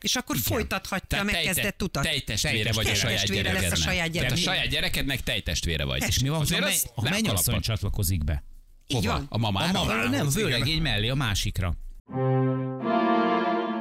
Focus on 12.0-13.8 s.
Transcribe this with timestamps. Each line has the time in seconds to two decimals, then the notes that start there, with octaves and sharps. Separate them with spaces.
12.11 C3 C4
12.82 F#3 A3 A#3 E4 F4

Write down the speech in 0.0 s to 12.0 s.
És akkor folytathatja a megkezdett utat. Tejtestvére vagy a saját lesz a gyerekednek. saját Tehát a saját gyerekednek tejtestvére vagy. És Mi van, ha Azért a, az menny- a le a mennyasszony csatlakozik be? Így Hova? van. A mamára? A mama, nem, igen. vőlegény mellé, a másikra.